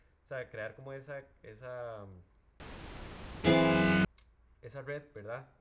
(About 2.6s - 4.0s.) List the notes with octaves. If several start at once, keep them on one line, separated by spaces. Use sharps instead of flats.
F#2 E3 C4 G#4 D5 F5